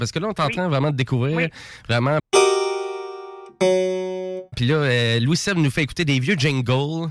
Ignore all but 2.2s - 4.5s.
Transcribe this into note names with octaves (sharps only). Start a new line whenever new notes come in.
F#4 G4 A#4 D#5 G5
F#3